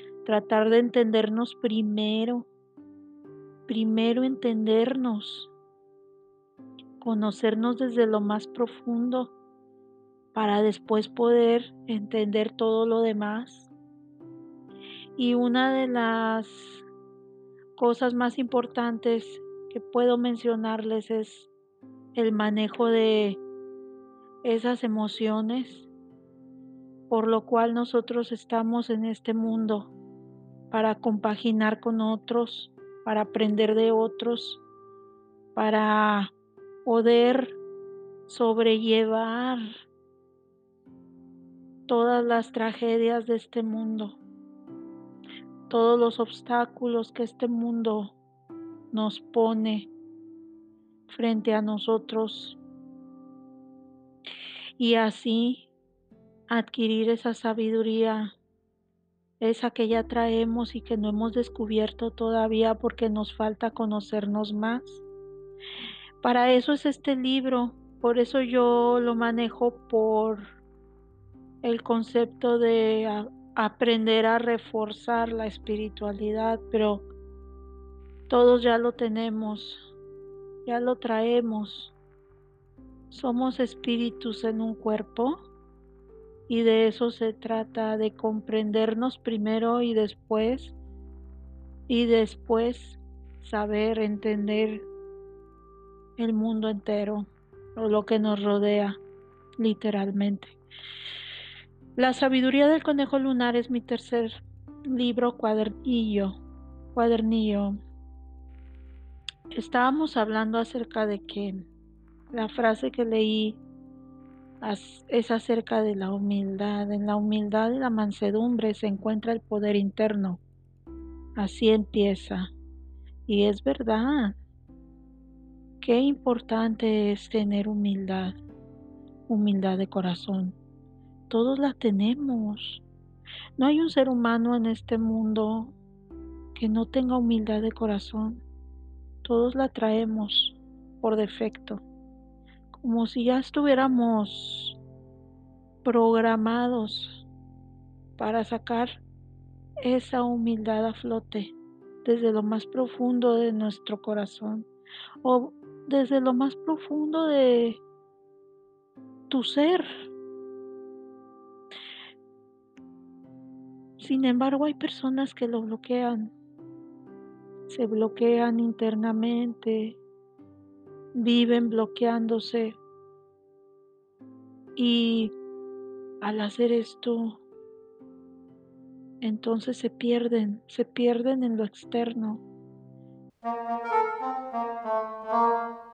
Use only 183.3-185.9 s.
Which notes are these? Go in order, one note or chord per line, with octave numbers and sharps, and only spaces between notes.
A#3
A#3
A#4
A4
C4
A#3
A3
A3
A#3